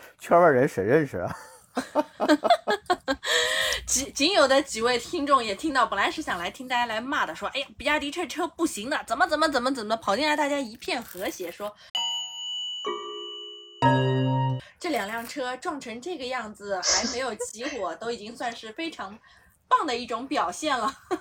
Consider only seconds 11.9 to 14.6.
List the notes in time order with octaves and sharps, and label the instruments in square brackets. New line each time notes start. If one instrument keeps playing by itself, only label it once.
[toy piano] F#5 A#5 [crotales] F#7
[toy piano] F4 G#4 C#6
[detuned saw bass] C3 [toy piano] A#4 D5 [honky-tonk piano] A#5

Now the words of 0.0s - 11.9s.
圈外人谁认识啊？仅仅有的几位听众也听到，本来是想来听大家来骂的，说，哎呀，比亚迪这车不行的，怎么怎么怎么怎么跑进来，大家一片和谐，说